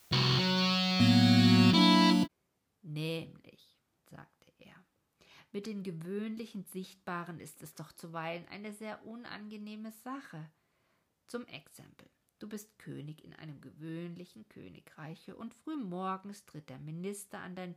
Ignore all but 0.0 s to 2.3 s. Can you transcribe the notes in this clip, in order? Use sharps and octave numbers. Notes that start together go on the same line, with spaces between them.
C2 F#4
F#3
A2 A#3 B3
F#3 A#3 D4 E4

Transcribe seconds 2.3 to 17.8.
Nämlich, sagte er, mit den gewöhnlichen Sichtbaren ist es doch zuweilen eine sehr unangenehme Sache. Zum Exempel. Du bist König in einem gewöhnlichen Königreiche und früh morgens tritt der Minister an dein